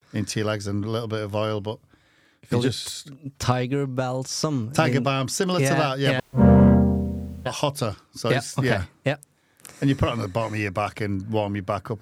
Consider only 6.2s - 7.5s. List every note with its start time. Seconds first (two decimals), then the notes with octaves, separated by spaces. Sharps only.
6.37 E2 C3 G3 A#3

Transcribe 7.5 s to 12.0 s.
but hotter. So Yeah, it's, okay. yeah, yeah. and you put it on the bottom of your back and warm your back up.